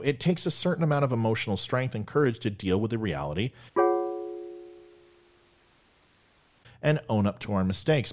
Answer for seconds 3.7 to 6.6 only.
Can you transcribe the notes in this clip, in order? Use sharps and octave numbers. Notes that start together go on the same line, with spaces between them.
F4 G#4 C#5 F#5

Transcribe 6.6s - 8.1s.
and own up to our mistakes.